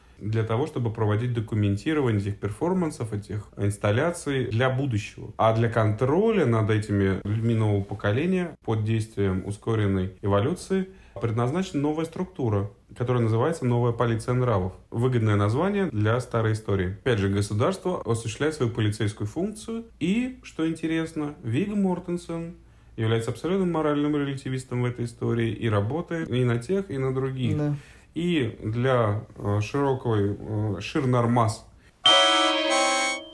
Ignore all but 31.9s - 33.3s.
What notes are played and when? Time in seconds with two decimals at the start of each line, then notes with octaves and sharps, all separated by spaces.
32.06 D#4 E4 C#5 E5 F#5 D6 G7
32.70 C4 C#6